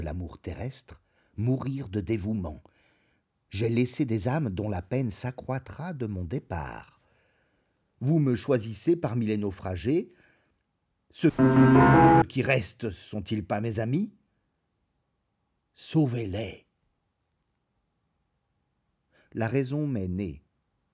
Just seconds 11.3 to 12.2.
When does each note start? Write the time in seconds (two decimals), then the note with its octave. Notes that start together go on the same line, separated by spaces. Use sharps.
11.39 C3
11.56 C3
11.75 C#2
11.94 E3